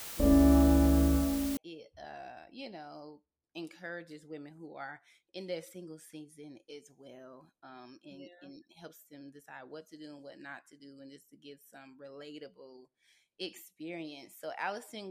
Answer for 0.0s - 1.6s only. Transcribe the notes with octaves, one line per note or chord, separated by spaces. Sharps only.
F#1 C#2 E3 A3 C#4 D5